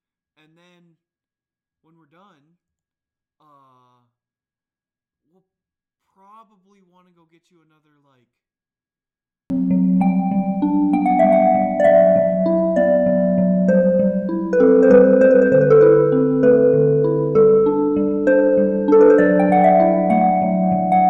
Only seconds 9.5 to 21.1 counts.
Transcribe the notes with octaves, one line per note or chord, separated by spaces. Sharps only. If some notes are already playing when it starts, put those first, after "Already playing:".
Already playing: F#3 C4
F#3
G3 G5
G3
D4
B3 G5
F#5
G3 E5
F#5
G3
D5
F#3 E5
F#3
E4
B3 D5
F#3
F#3
G3 C5
G3
E4
B4
C4 A4
C5
G3 B4
G3 C5
B4
C5
D3 C5
B4
A4
E4 B4
C4
A3 B4
D3
E4
G3 A4
D4
G3
D4 C5
G3
D4 A4
B4
C5
F#3 D5
G5
F#3 F#5
E5
E4
A3 F#5
F#3
F#3
F#5